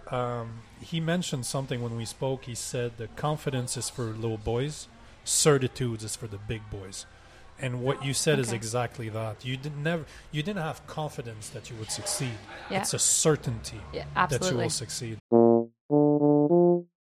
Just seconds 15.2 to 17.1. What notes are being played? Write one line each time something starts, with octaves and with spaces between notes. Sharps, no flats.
A#2
D3
D3
F3